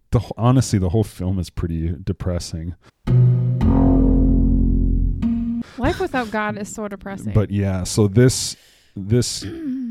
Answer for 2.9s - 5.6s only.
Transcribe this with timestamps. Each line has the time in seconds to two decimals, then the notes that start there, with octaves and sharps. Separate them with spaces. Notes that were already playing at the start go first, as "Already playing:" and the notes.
3.07 B2 F3
3.61 F1 D#2
5.22 A#3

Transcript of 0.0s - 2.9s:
The honestly, the whole film is pretty depressing.